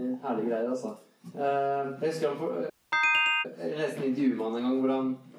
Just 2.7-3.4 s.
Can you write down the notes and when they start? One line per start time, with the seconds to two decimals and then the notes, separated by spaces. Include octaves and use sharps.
2.92 A#5 D#6 G6 C7
3.03 D#7
3.15 F7
3.26 F7